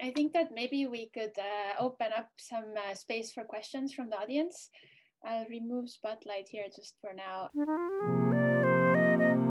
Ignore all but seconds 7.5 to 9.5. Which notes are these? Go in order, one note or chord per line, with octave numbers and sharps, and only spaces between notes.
D4
D#4
F4
G4
C3 F3 A#3 G#4
D5
C5
D#5
D#5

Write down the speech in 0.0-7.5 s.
I think that maybe we could uh, open up some uh, space for questions from the audience. I'll remove spotlight here just for now.